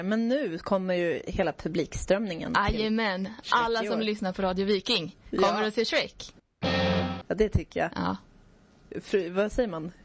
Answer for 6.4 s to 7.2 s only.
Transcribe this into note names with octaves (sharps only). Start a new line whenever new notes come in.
F#2 C4